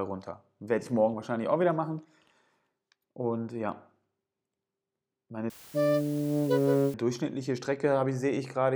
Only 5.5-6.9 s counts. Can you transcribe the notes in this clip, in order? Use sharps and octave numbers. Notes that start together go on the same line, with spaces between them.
D3 D5
C#3 B4
B4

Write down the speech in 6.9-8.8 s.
durchschnittliche Strecke habe ich, sehe ich gerade